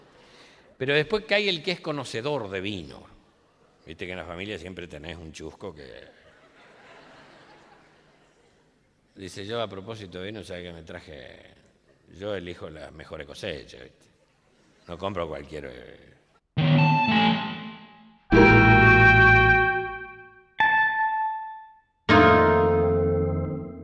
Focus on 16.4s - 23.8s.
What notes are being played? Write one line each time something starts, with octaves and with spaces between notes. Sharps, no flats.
D#3 B3
A5
A3 G#5
A1 A#2 G#3 E4 F#4 G4 A#4 G5
A5
F2 D#3 A3 A#3 C4 D#4 F4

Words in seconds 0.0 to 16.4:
Pero después cae el que es conocedor de vino. Viste que en la familia siempre tenés un chusco que... Dice, yo a propósito vino, ¿sabes que me traje? Yo elijo las mejores cosechas, ¿viste? No compro cualquier, eh,